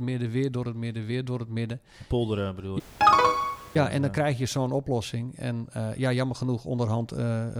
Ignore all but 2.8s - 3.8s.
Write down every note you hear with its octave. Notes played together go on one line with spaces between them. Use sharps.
G#5
D#6
C#6
B4
C#6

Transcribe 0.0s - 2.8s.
midden, weer door het midden, weer door het midden. Polderen bedoel je?